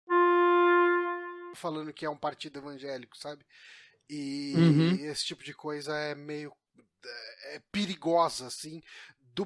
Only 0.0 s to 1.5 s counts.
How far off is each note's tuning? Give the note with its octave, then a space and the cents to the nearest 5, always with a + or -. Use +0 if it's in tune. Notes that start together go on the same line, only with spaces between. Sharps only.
F4 +5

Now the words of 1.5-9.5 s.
falando que é um partido evangélico, sabe? E uhum. esse tipo de coisa é meio é perigosa, assim, do